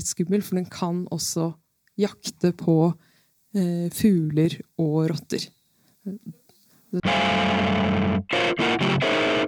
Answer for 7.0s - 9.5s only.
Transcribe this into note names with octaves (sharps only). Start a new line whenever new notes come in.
F#2 G3 A3 C5 F5 G#5
F4 A#4 C5 C#5 F5
A3 A#3 E4 F4 A#4 F#5
C#3 F#3 A3 F4 G4
D#4 G#4 A#4 C5 C#5 E5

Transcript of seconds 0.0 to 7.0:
litt skummel, for den kan også jakte på eh, fugler og rotter. Du